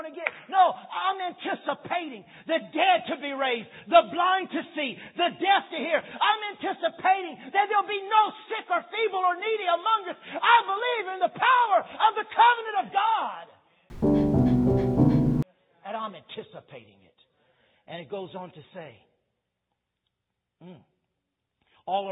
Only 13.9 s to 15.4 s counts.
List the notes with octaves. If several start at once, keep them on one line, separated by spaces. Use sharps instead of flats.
D2 D3 G3 D4
C2 B2 B3
C2 B2 G3 C4
D2 C3 D#3 B3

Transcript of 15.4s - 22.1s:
And I'm anticipating it. And it goes on to say, mm, all